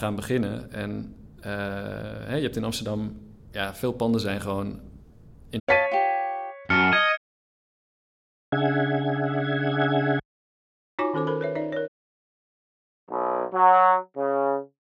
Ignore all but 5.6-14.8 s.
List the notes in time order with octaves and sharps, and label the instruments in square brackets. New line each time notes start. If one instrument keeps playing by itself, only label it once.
[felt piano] C#5 B6 D#7 [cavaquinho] D#5 F5 A5
[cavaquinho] F4 G4
[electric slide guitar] F#2 [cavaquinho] A5 D6 [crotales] F6 C#7
[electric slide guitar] D#5 [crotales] G#6
[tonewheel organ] C#3 D4 G#4 E5 F#5 G#6
[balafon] D#4 F4 F#4 C#5 G#5 D6
D#3 C#4 A4 C5 D6
A4 A#4 C5 B5
B4 C#5 E5
D#4 D5 E5
A#4 C#5
[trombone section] B1
F#3
C#3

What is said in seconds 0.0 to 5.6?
gaan beginnen. En hè, je hebt in Amsterdam, ja, veel panden zijn gewoon in